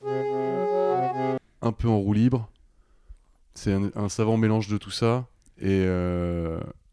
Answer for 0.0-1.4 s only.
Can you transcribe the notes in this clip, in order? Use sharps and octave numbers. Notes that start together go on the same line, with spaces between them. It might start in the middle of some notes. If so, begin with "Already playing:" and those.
C3 G#4
C3
F#3
F#3
C3 F#4
C3 G#4